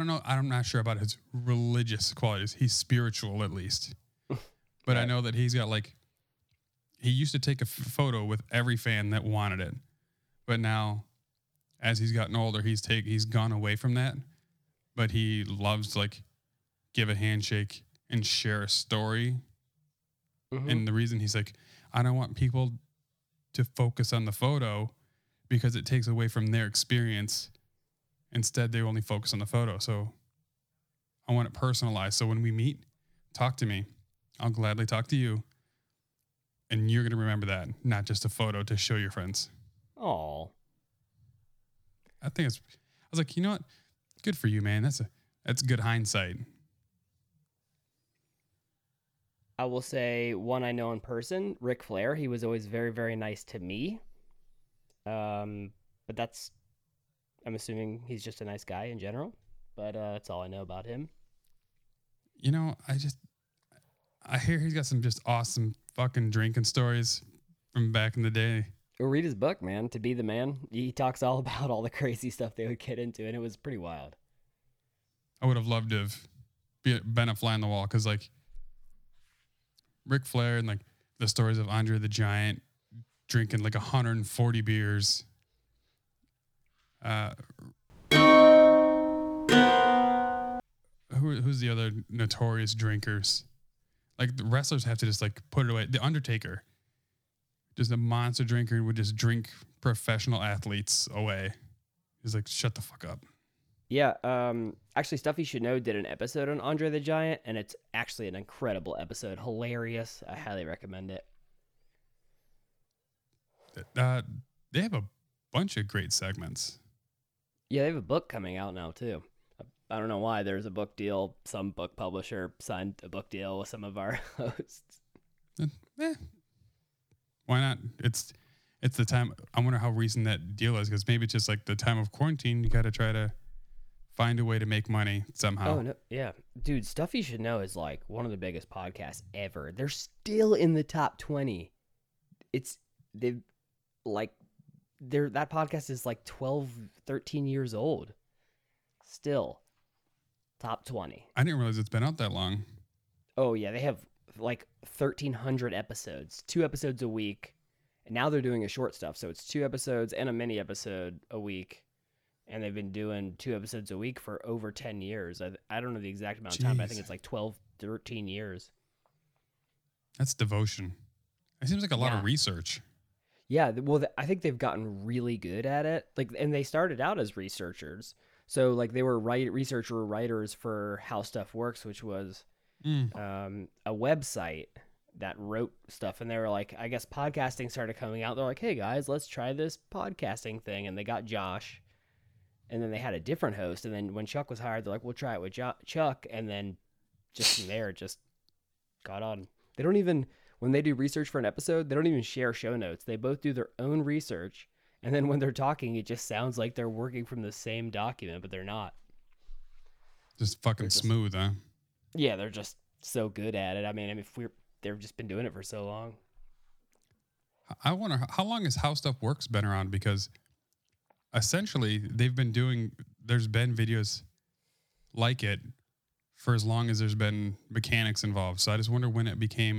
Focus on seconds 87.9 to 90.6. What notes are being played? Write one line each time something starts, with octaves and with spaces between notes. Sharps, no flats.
C4 D#4 G5 C#6
B3 A#4 C5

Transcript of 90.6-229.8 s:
who who's the other notorious drinkers? Like the wrestlers have to just like put it away. The Undertaker, just a monster drinker, would just drink professional athletes away. He's like, shut the fuck up. Yeah, um, actually, Stuff You Should Know did an episode on Andre the Giant, and it's actually an incredible episode. Hilarious. I highly recommend it. Uh, they have a bunch of great segments. Yeah, they have a book coming out now, too. I don't know why. There's a book deal. Some book publisher signed a book deal with some of our hosts. Eh, why not? It's it's the time. I wonder how recent that deal is because maybe it's just like the time of quarantine. You got to try to find a way to make money somehow. Oh no, yeah, dude. Stuff you should know is like one of the biggest podcasts ever. They're still in the top twenty. It's they've like they're that podcast is like 12, 13 years old. Still, top twenty. I didn't realize it's been out that long. Oh yeah, they have like thirteen hundred episodes, two episodes a week, and now they're doing a short stuff. So it's two episodes and a mini episode a week, and they've been doing two episodes a week for over ten years. I, I don't know the exact amount of time. But I think it's like 12, 13 years. That's devotion. It seems like a lot Yeah. of research. Yeah, well, I think they've gotten really good at it. Like, and they started out as researchers, so like they were write researcher writers for How Stuff Works, which was Mm. um, a website that wrote stuff. And they were like, I guess podcasting started coming out. They're like, hey guys, let's try this podcasting thing. And they got Josh, and then they had a different host. And then when Chuck was hired, they're like, we'll try it with jo- Chuck. And then just from there, just got on. They don't even when they do research for an episode, they don't even share show notes. They both do their own research. And then when they're talking, it just sounds like they're working from the same document, but they're not. Just fucking just- smooth, huh? Yeah, they're just so good at it. I mean, I mean, if we're they've just been doing it for so long. I wonder how- how long has How Stuff Works been around? Because essentially they've been doing. There's been videos like it for as long as there's been mechanics involved. So I just wonder when it became